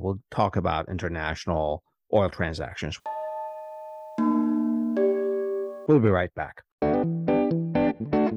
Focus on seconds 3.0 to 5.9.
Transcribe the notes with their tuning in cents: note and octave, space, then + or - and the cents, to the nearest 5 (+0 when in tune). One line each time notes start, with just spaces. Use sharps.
D#5 +0 A5 +0
A#3 +0 D#4 -40
G4 +0 D5 +0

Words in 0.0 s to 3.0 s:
We'll talk about international oil transactions.